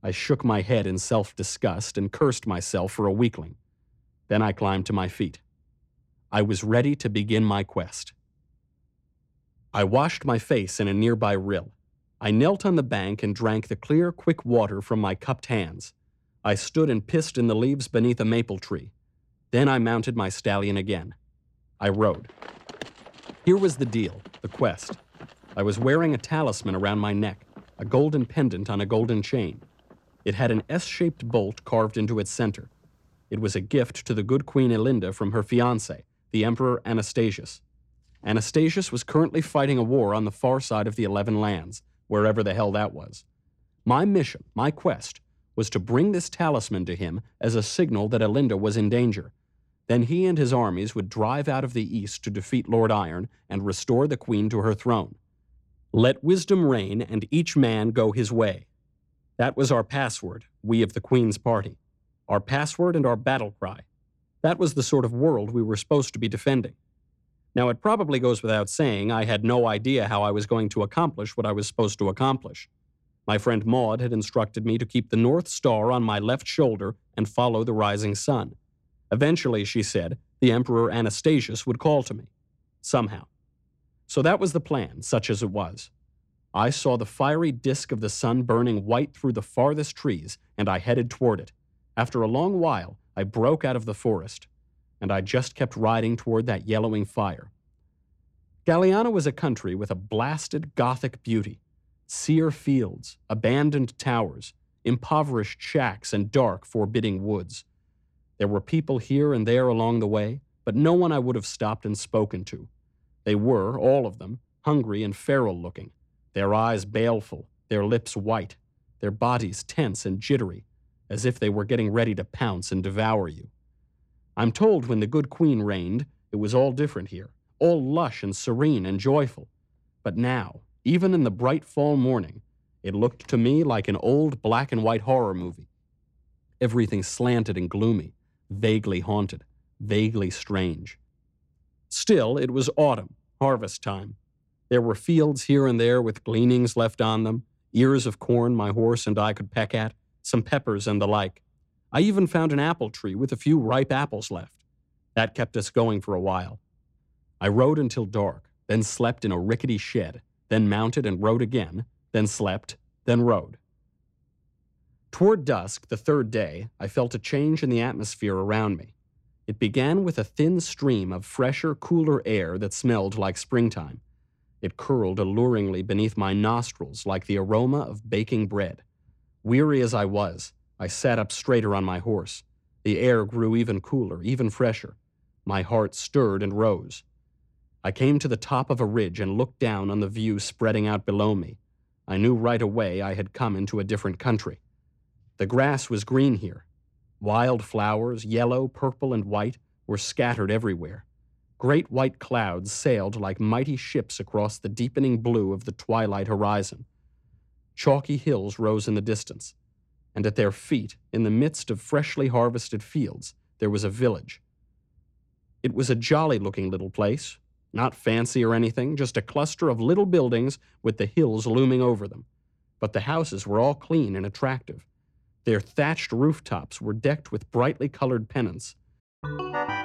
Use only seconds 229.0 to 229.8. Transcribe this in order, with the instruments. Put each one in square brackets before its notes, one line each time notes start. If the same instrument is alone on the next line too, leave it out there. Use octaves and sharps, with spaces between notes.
[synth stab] C#2 D3 B4
F#4
[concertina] B3 D4 A#5
[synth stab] G#2 [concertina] G5 B5